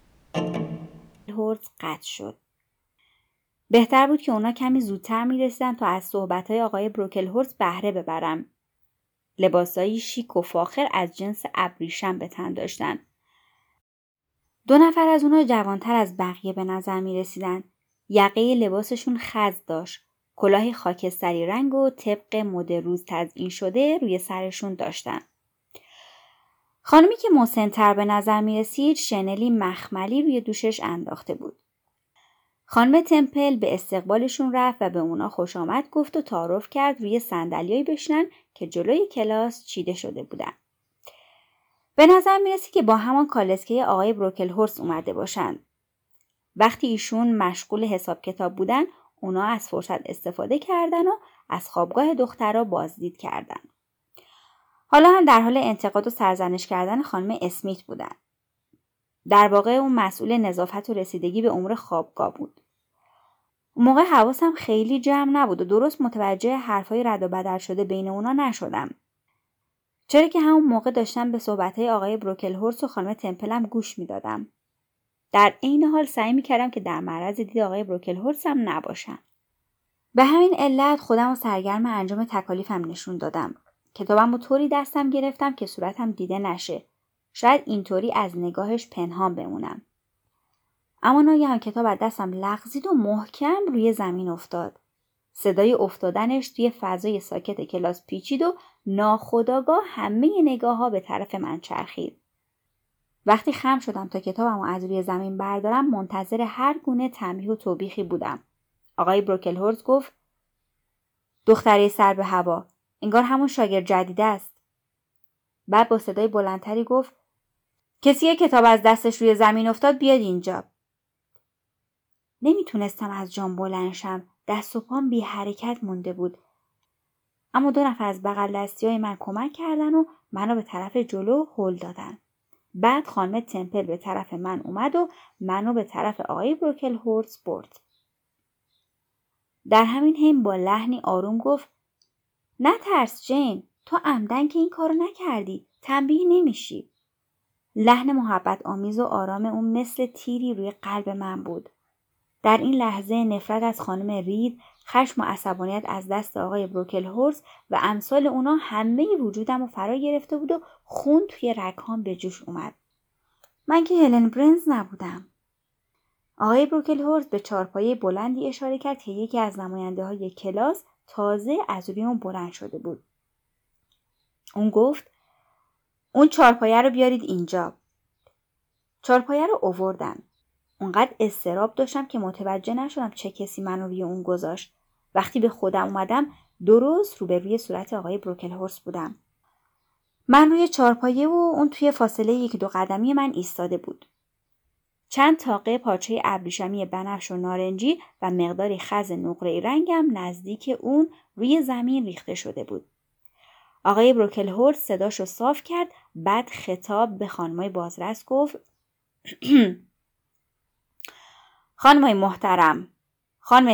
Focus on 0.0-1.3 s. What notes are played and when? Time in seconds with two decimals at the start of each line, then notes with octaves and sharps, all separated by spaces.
0.35 D#3 F3 A#3 D#4 F4 A4
0.54 A1 D#2